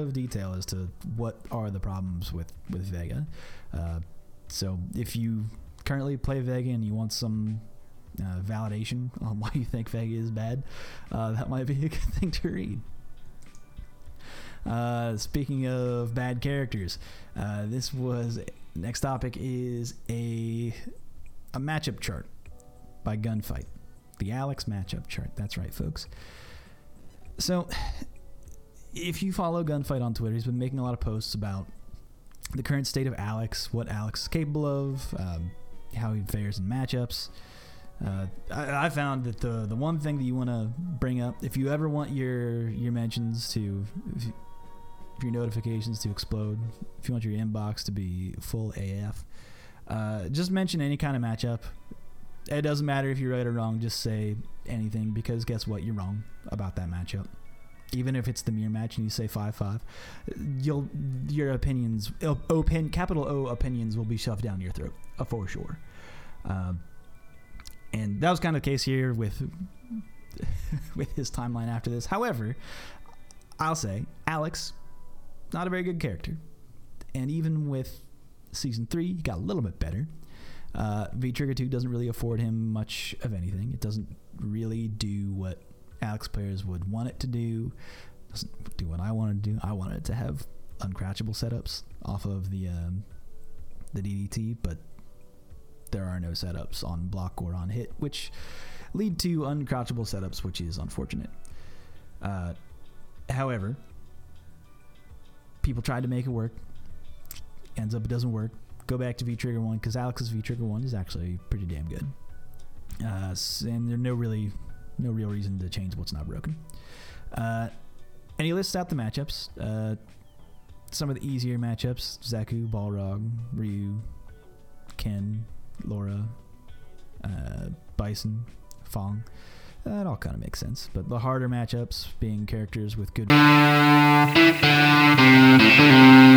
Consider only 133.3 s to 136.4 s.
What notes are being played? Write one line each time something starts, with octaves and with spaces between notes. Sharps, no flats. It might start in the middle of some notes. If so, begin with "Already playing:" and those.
Already playing: D3
E3
D3
C3
A2
C3
D3
C3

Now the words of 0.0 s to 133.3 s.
of detail as to what are the problems with with Vega. Uh, so if you currently play Vega and you want some uh, validation on why you think Vega is bad, uh, that might be a good thing to read. Uh, speaking of bad characters, uh, this was next topic is a a matchup chart by Gunfight, the Alex matchup chart. That's right, folks. So, if you follow Gunfight on Twitter, he's been making a lot of posts about the current state of Alex, what Alex is capable of, um, how he fares in matchups. Uh, I, I, found that the the one thing that you want to bring up, if you ever want your your mentions to, your notifications to explode, if you want your inbox to be full AF, uh, just mention any kind of matchup. It doesn't matter if you're right or wrong. Just say anything because guess what? You're wrong about that matchup. Even if it's the mirror match and you say five five, you'll your opinions, open capital O opinions, will be shoved down your throat uh, for sure. Uh, and that was kind of the case here with with his timeline after this. However, I'll say Alex, not a very good character, and even with season three, he got a little bit better. Uh, v Trigger 2 doesn't really afford him much of anything. It doesn't really do what Alex players would want it to do. It doesn't do what I wanted to do. I wanted it to have uncrouchable setups off of the um, the DDT, but there are no setups on block or on hit, which lead to uncrouchable setups, which is unfortunate. Uh, however, people tried to make it work. Ends up it doesn't work. Go back to V Trigger One because Alex's V Trigger One is actually pretty damn good. Uh, and there's no really no real reason to change what's not broken. Uh, and he lists out the matchups. Uh, some of the easier matchups: Zeku, Balrog, Ryu, Ken, Laura, uh, Bison, Fong. That all kind of makes sense. But the harder matchups being characters with good